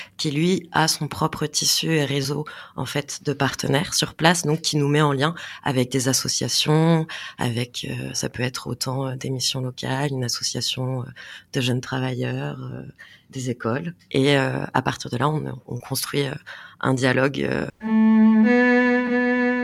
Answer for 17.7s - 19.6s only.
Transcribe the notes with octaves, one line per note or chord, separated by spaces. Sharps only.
A3
B3
B3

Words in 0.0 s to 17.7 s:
qui, lui, a son propre tissu et réseau en fait de partenaires sur place, donc qui nous met en lien avec des associations, avec euh, ça peut être autant euh, des missions locales, une association euh, de jeunes travailleurs, des écoles, et à partir de là, on, on construit un dialogue